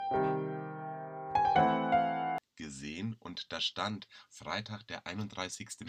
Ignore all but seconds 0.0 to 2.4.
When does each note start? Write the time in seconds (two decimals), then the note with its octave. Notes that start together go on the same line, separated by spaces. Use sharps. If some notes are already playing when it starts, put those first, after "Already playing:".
Already playing: G5
0.11 C3 D#3 G3
1.35 G#5
1.45 G5
1.55 E3 A3 C4 E4 F#5
1.92 F5